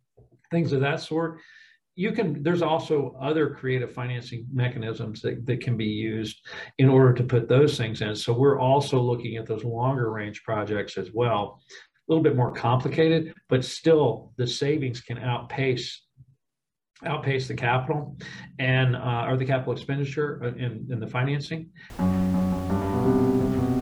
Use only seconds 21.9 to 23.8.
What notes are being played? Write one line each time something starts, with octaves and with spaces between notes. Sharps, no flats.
F#2
F#2
F#2
G2
G2
B2
C3
C3
B2